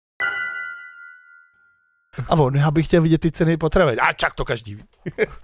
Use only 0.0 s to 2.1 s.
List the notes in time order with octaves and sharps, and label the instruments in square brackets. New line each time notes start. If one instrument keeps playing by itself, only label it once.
[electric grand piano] F6 F#6 B6